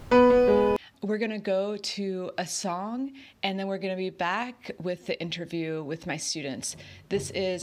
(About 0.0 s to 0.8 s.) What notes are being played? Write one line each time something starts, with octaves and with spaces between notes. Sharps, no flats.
B3 B4
B3
G#3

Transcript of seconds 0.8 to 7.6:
We're going to go to a song and then we're going to be back with the interview with my students. This is